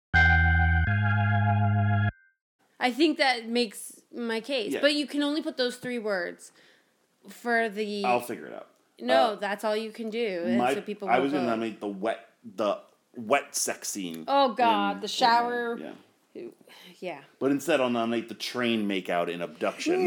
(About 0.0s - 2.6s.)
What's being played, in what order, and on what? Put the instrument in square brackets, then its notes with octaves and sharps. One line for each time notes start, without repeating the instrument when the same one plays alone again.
[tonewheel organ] E2 F#5 G5 [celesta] F#6 G6 C7
[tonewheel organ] G#2 F5 G#5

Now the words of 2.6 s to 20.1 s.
I think that makes my case. Yeah. But you can only put those three words for the I'll figure it out. No, uh, that's all you can do. and My, so people I was going to nominate the wet the wet sex scene. Oh god, in- the shower. Yeah. Yeah. But instead, I'll nominate the train makeout in abduction.